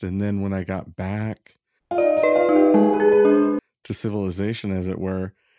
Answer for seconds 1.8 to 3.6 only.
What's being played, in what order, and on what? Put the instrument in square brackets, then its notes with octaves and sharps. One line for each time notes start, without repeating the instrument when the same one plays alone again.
[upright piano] F4
[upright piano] D#4 [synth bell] D5
[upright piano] D#4
[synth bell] B4
[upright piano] F4
[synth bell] D#4
[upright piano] G4
[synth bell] G#3 [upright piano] G#4
[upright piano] B4
[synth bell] G#4
[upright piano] B4
[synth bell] D4
[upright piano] C5